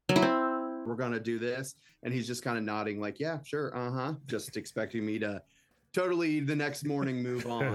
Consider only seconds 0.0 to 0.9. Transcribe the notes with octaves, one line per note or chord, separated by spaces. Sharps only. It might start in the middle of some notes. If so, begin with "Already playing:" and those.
F#3
E4
C4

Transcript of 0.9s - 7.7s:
We're gonna do this, and he's just kind of nodding, like, "Yeah, sure, uh huh," just expecting me to totally the next morning move on.